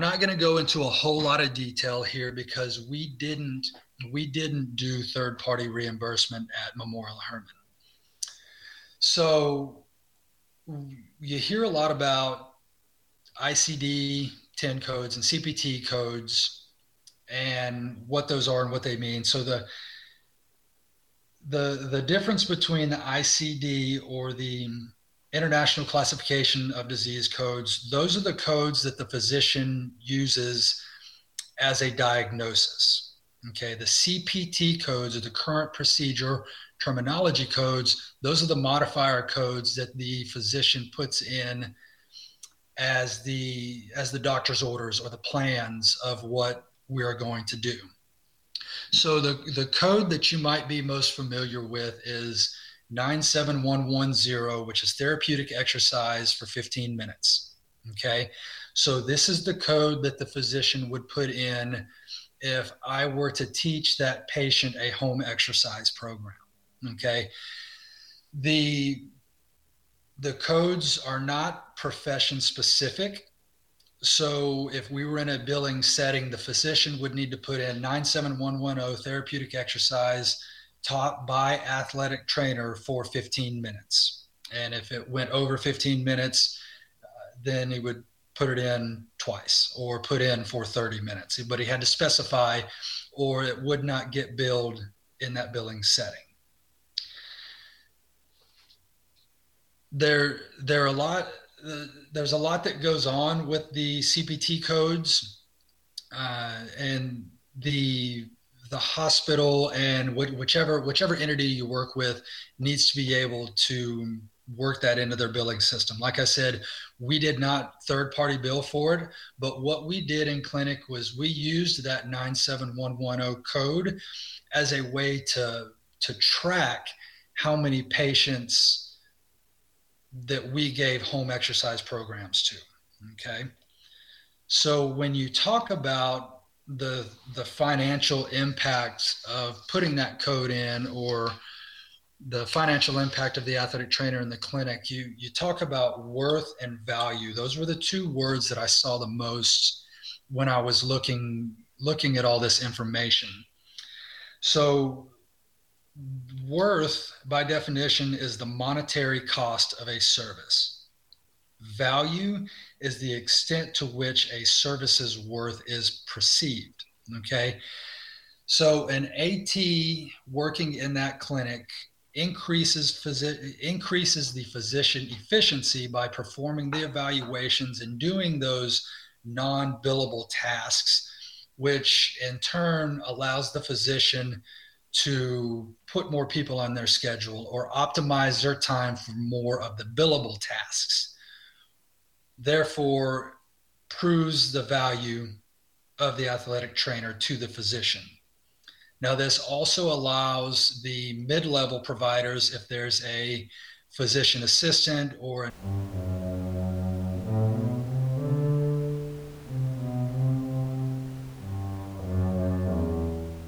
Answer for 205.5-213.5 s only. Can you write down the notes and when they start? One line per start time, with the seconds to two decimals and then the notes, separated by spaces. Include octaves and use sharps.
205.60 G2
205.93 F#2
206.24 F#2
207.21 A2
207.53 B2
207.85 C3
208.17 D3
209.46 C3
209.78 B2
210.10 C3
210.42 C3
211.38 G2
212.02 F#2
212.35 F#2
212.67 E2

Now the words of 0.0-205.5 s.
not going to go into a whole lot of detail here because we didn't we didn't do third party reimbursement at Memorial Hermann. So you hear a lot about ICD 10 codes and CPT codes and what those are and what they mean. So the the the difference between the ICD or the International Classification of Disease Codes, those are the codes that the physician uses as a diagnosis. Okay, the CPT codes are the current procedure terminology codes, those are the modifier codes that the physician puts in as the as the doctor's orders or the plans of what we are going to do. So the the code that you might be most familiar with is 97110, which is therapeutic exercise for 15 minutes. Okay. So this is the code that the physician would put in if I were to teach that patient a home exercise program. Okay. The the codes are not profession specific. So if we were in a billing setting, the physician would need to put in 97110 therapeutic exercise taught by athletic trainer for 15 minutes. And if it went over 15 minutes, uh, then he would put it in twice or put in for 30 minutes. But he had to specify or it would not get billed in that billing setting. there there are a lot there's a lot that goes on with the CPT codes uh, and the the hospital and whichever whichever entity you work with needs to be able to work that into their billing system. Like I said, we did not third party bill for it, but what we did in clinic was we used that 97110 code as a way to to track how many patients that we gave home exercise programs to. Okay. So when you talk about the the financial impacts of putting that code in or the financial impact of the athletic trainer in the clinic, you you talk about worth and value. Those were the two words that I saw the most when I was looking looking at all this information. So worth, by definition, is the monetary cost of a service. Value is the extent to which a service's worth is perceived. Okay. So an AT working in that clinic increases phys- increases the physician efficiency by performing the evaluations and doing those non-billable tasks which in turn allows the physician to put more people on their schedule or optimize their time for more of the billable tasks. Therefore, proves the value of the athletic trainer to the physician. Now, this also allows the mid level providers, if there's a physician assistant or a